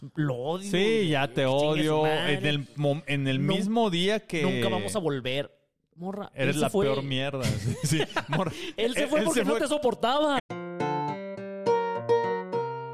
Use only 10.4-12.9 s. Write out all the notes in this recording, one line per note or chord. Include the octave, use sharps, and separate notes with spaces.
F3
D3 A4
G3
G3
F#3 A#4
A#2
A#4
F#3
C3 A#4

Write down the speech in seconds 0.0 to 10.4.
Lo odio. Sí, ya te odio. En el, en el No- mismo día que... Nunca vamos a volver. Morra. él Eres se la fue- peor mierda. Sí, sí, morra. Él se fue porque no te soportaba.